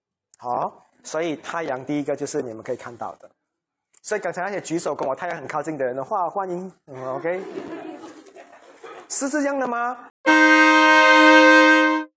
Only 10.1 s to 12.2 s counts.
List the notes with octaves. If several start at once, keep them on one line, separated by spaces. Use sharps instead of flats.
D#4 C5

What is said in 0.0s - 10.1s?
好，所以太阳第一个就是你们可以看到的。所以刚才那些举手跟我太阳很靠近的人的话，欢迎。OK，是这样的吗？